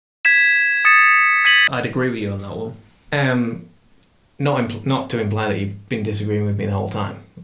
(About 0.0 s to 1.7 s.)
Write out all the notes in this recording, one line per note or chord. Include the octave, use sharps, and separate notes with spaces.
G#6 B6 E7
D#6 A6 C#7 E7
G#6 B6 D#7 F#7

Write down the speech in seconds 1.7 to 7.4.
I'd agree with you on that one. Um, not impl- not to imply that you've been disagreeing with me the whole time, of